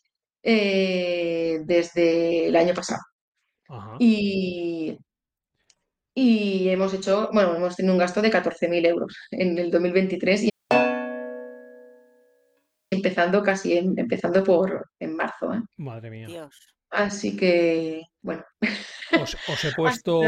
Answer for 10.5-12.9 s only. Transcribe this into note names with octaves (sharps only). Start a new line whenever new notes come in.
B3 C#4 B4 D#5 A5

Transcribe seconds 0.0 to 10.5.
eh, desde el año pasado. Ajá. Y, y hemos hecho, bueno, hemos tenido un gasto de 14.000 euros en el 2023 y